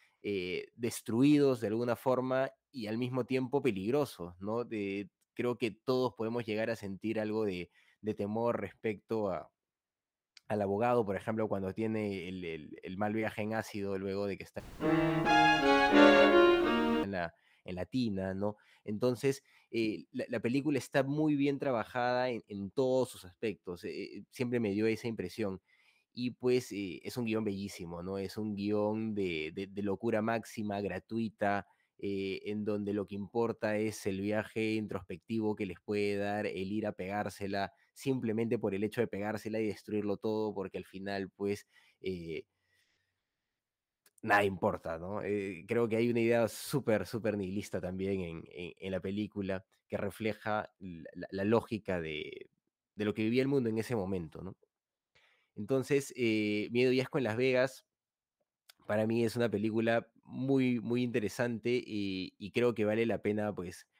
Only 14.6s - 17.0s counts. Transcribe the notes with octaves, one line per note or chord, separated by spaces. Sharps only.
D#3 E3
D#3 F5 G#5
C#4 G#4 F#5 G#5
G#3 D4 F#4 B4 C#5 F5
F4 F#4
A#3 D#4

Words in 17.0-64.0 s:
en la, en tina, ¿no? Entonces, eh, la, película está muy bien trabajada en, todos sus aspectos, eh, siempre me dio esa impresión. Y pues eh, es un guion bellísimo, ¿no? Es un guion de, de locura máxima, gratuita, eh, en donde lo que importa es el viaje introspectivo que les puede dar el ir a pegársela simplemente por el hecho de pegársela y destruirlo todo, porque al final, pues, eh, nada importa, ¿no? Eh, creo que hay una idea súper, súper nihilista también en, la película que refleja la, lógica de, lo que vivía el mundo en ese momento, ¿no? Entonces, Miedo y Asco en Las Vegas para mí es una película muy, muy interesante y, creo que vale la pena pues